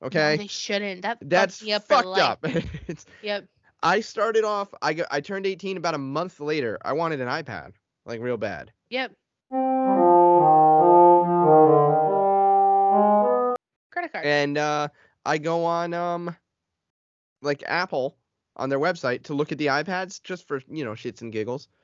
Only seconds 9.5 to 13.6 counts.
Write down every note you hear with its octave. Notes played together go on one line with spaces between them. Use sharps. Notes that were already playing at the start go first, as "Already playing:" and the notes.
C4
G3
F3
D#3
F3
F3
D#3
D3
D#3
G3
G#3
B3